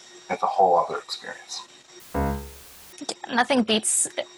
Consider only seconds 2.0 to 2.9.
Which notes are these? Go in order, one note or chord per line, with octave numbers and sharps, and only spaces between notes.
C#2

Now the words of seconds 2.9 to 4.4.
Nothing beats